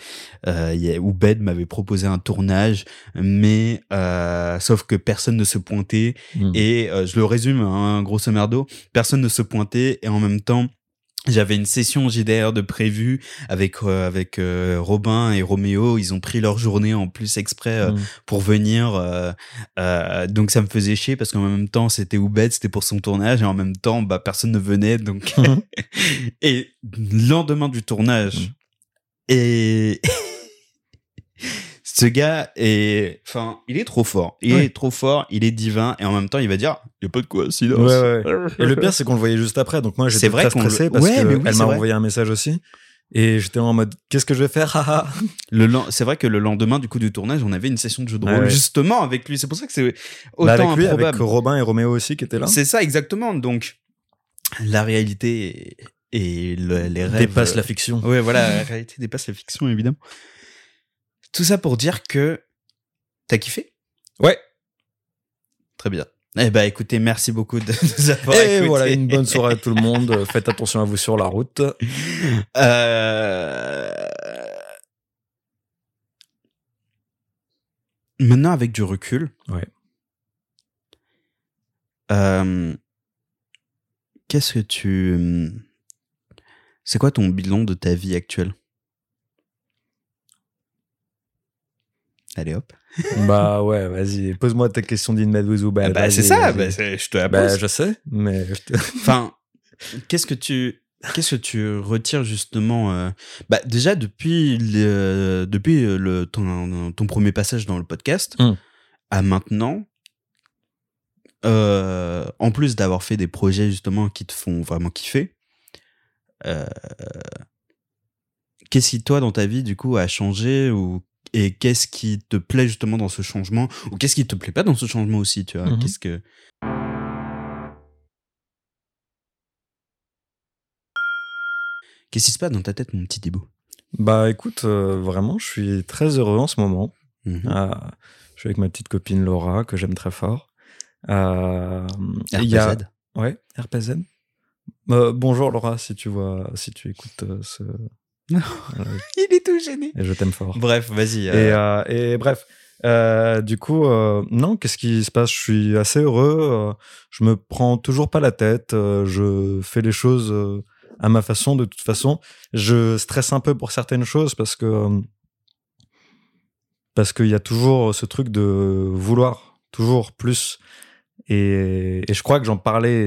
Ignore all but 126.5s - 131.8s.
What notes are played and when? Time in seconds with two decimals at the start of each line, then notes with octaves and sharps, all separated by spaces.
126.62 D2 A2 C3
130.96 F6